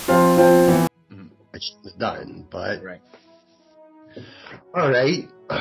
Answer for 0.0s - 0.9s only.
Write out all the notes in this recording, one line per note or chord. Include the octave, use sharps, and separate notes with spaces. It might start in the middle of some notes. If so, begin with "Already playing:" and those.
F3 C4 F4
F3 C4 F4
E3 B3